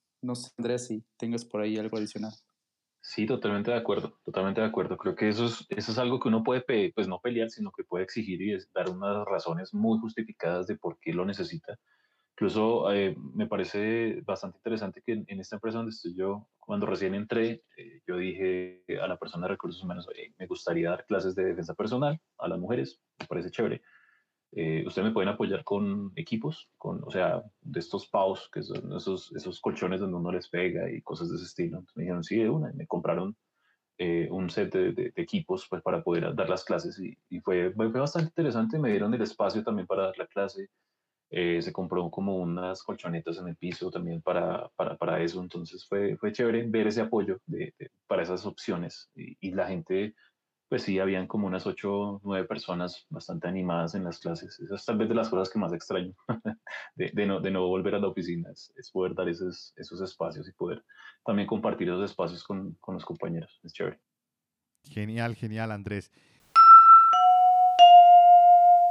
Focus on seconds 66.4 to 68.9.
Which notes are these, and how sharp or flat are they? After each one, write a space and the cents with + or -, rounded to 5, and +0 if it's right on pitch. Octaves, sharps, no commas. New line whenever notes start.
E6 +25
F#5 -20
F5 +15